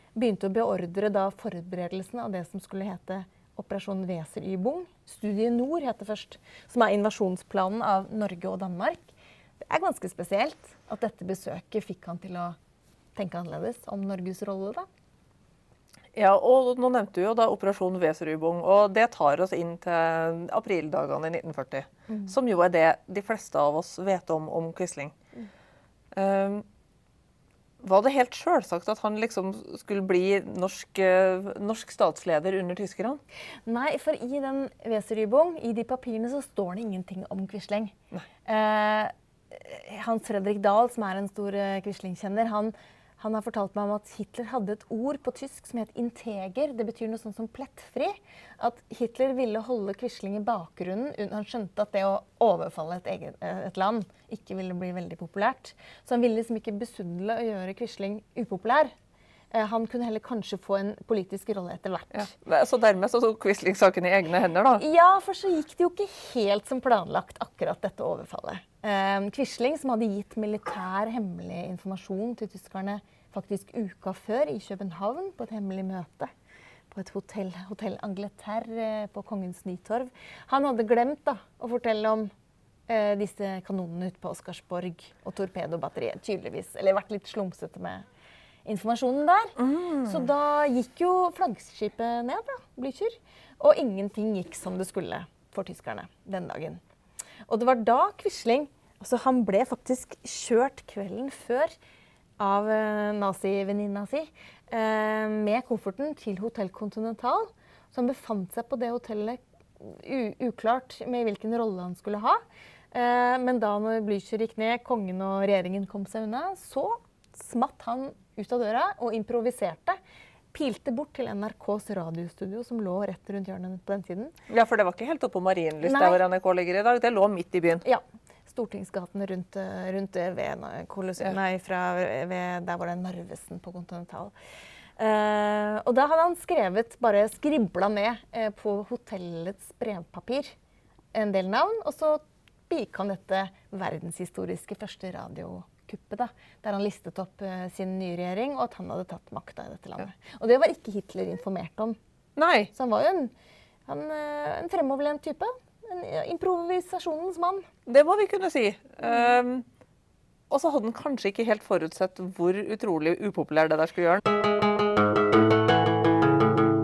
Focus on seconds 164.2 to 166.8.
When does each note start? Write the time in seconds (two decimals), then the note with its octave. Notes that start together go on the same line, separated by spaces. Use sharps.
164.26 G#3 E5
164.44 G#3
164.62 G#3
164.79 G#3
164.97 G#2
165.16 G#2 E5
165.32 A2 F#5
165.50 A3 F#5
165.68 E3 F#5
165.86 E3
166.04 E3
166.22 C#3
166.40 A2
166.57 A2